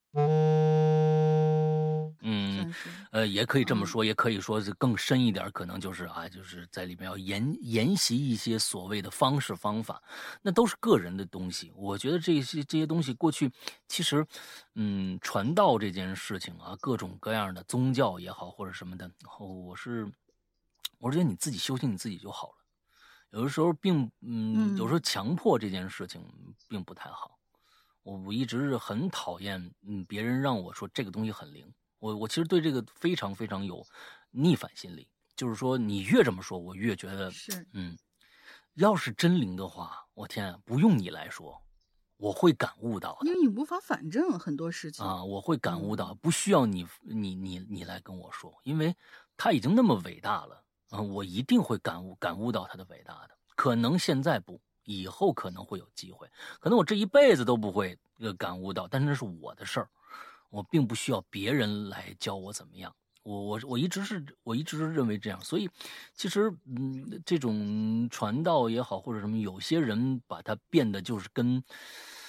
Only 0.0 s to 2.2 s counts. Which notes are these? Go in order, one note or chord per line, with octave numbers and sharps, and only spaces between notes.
D3
D#3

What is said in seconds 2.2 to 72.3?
嗯，呃，也可以这么说，也可以说是更深一点，可能就是啊，就是在里面要沿沿袭一些所谓的方式方法，那都是个人的东西。我觉得这些这些东西过去其实，嗯，传道这件事情啊，各种各样的宗教也好或者什么的，我是我是觉得你自己修行你自己就好了。有的时候并嗯，有时候强迫这件事情并不太好。我我一直是很讨厌，嗯，别人让我说这个东西很灵，我我其实对这个非常非常有逆反心理，就是说你越这么说，我越觉得是，嗯，要是真灵的话，我天，不用你来说，我会感悟到的，因为你无法反证很多事情啊，我会感悟到，不需要你你你你来跟我说，因为他已经那么伟大了啊，我一定会感悟感悟到他的伟大的，可能现在不。以后可能会有机会，可能我这一辈子都不会呃感悟到，但是那是我的事儿，我并不需要别人来教我怎么样。我我我一直是我一直认为这样，所以其实嗯，这种传道也好或者什么，有些人把它变得就是跟